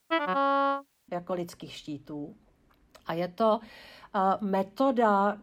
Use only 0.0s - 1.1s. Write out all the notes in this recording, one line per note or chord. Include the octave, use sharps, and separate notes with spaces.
E4
D4
F#3
C#4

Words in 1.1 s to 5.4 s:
jako lidských štítů a je to metoda,